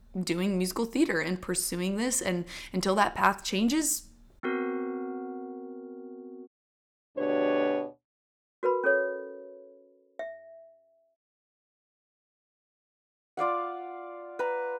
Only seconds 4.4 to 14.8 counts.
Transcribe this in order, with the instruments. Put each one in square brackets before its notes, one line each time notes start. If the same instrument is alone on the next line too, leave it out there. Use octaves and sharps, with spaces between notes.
[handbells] B3 C4 F#4 A#4
[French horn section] D2 B2 D4 G4 B4 C#5
[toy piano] F#4 A#4 B4 B5
C#4 A4 C#5
E5
[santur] F4 D5 F5 F#5
B4 A#5